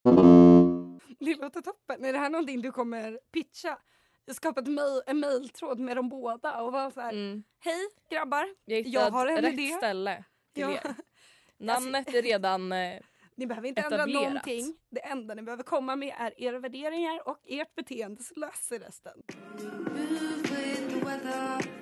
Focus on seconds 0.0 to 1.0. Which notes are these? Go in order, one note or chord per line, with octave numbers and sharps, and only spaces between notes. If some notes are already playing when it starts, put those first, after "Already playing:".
B2
F2
F#2
F2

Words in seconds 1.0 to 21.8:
det låter toppen. Är det här någonting du kommer pitcha? Skapat en mejltråd med dem båda och var så här, mm. hej grabbar, jag, jag har en rätt idé. ställe till ja. er. Namnet är redan eh, Ni behöver inte etablerat. ändra någonting. Det enda ni behöver komma med är era värderingar och ert beteende så löser resten.